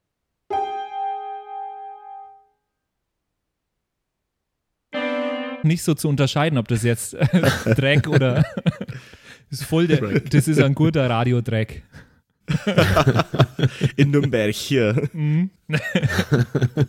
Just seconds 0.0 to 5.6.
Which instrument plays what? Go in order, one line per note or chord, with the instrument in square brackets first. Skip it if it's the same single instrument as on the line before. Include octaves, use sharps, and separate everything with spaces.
[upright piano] G#4 G5
[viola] B3 [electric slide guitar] C4 [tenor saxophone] D4 [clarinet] D5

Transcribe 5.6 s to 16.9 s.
nicht so zu unterscheiden, ob das jetzt äh, Dreck oder ist voll der, das ist ein guter Radio Dreck. In Nürnberg hier. Das